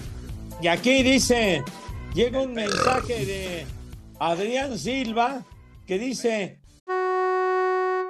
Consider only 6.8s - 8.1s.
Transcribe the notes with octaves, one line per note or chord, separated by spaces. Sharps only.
F#4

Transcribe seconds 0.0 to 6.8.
Y aquí dice, llega un mensaje de Adrián Silva que dice,